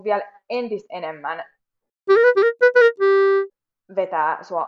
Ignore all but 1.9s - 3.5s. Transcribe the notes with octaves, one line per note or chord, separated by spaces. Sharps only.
G4
A#4
B4
G4
A#4
B4
B4
A#4
G4